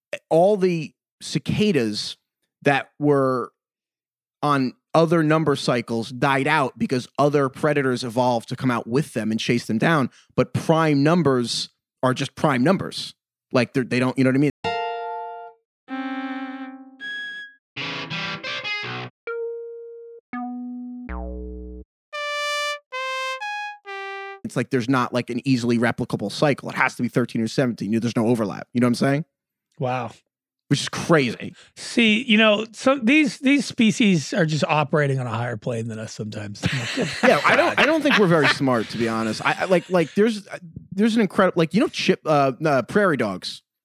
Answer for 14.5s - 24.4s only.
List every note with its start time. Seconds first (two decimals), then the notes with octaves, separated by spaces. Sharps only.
14.64 A#4 F5 A5
15.89 C4 C#4
17.01 G#6
17.77 C#3 E3
18.11 E3 G3
18.44 C5 D5
18.65 G#4
18.83 B1
19.27 A#4
20.33 B3
21.09 B1
22.14 D5
22.93 C5
23.41 G#5
23.87 G4